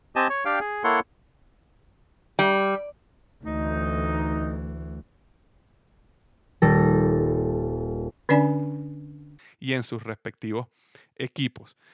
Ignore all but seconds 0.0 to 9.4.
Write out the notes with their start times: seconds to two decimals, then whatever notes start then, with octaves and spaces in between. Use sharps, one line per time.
0.16 C4 G4 D#5 G#5 A5
0.30 C#5
0.45 D4 G4 F5 G5
0.60 G#4
0.84 A#3 E4 A4 C#5 F#5 C6
2.39 G3
3.44 D2 E3 A3 D#4
6.62 D#1 G3 A4 A#6
8.29 D3 C#4 D4 D5 G#5